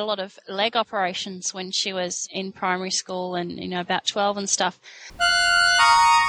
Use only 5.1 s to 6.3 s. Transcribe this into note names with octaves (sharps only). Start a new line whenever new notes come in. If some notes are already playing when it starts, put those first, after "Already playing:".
F5 F#6
A#5 C#6 D#6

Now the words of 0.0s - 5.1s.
lot of leg operations when she was in primary school and, you know, about 12 and stuff.